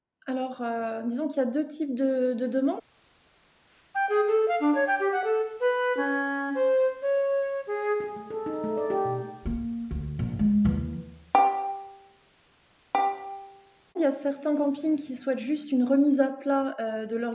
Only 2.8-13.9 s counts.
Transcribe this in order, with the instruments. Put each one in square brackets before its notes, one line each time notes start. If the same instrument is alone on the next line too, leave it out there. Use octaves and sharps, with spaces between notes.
[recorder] G5
G#4
A4
F5
D4
C#5
G5
G4
F#5
A4
B4
C#4
C5
C#5
G#4
[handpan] G#4
A3
A4
D#4
A3
D5
G4
B2
[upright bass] A#3
D2
A#1
G#3
D#2 E3
[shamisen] G4
G4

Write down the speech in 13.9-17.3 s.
Il y a certains campings qui souhaitent juste une remise à plat euh, de leur